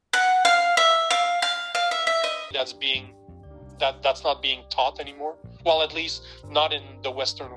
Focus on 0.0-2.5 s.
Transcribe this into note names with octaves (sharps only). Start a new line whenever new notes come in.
F#5
F5
E5
F5
F5
F5
E5
E5
D#5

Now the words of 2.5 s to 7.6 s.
that's being that that's not being taught anymore. Well, at least not in the Western